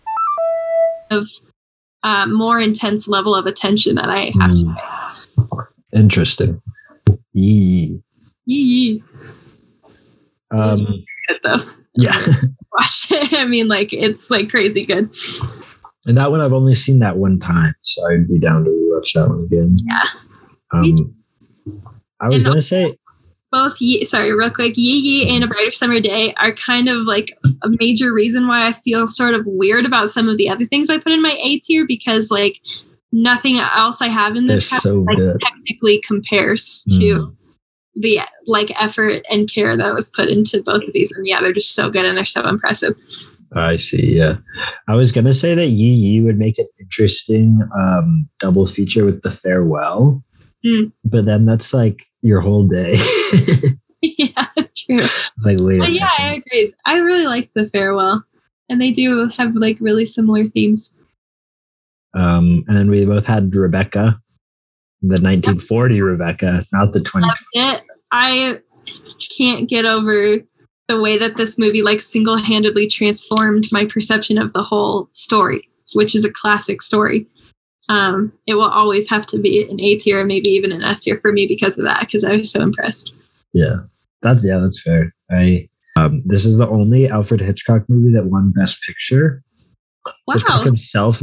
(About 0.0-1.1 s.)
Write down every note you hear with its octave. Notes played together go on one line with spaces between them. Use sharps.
A5
E6
D6
E5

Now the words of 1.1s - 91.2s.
of uh, more intense level of attention that I have to. Hmm. Interesting. Yi. Yee. Um, Good though. yeah. Watch it. I mean, like it's like crazy good. And that one I've only seen that one time, so I'd be down to rewatch that one again. Yeah. Um, I was And gonna say, both Ye- sorry real quick Yi Yi and a brighter summer day are kind of like a major reason why i feel sort of weird about some of the other things i put in my a tier because like nothing else i have in this so like technically compares Mm. to the like effort and care that was put into both of these and yeah they're just so good and they're so impressive I see. Yeah, I was gonna say that Yi Yi would make an interesting um, double feature with the farewell, Mm. but then that's like your whole day. yeah true it's like wait yeah i agree i really like the farewell and they do have like really similar themes Um, and then we both had Rebecca, the 1940 Rebecca, not the 20. I can't get over the way that this movie like single-handedly transformed my perception of the whole story, which is a classic story. Um, it will always have to be an A tier, maybe even an S tier for me because of that, because I was so impressed. Yeah, that's yeah, that's fair. I um, this is the only Alfred Hitchcock movie that won Best Picture. Hitchcock Wow. himself